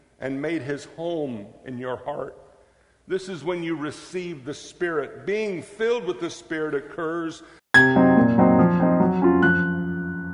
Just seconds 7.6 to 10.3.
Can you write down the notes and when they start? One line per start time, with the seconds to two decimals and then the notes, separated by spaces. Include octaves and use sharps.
7.74 C3 G#6
7.96 F#3 C4 D#4
8.16 A#2
8.38 F#3 C4 D#4
8.59 F3
8.80 C4 D#4
9.00 F#3
9.22 C#4 F4
9.42 F3 F#6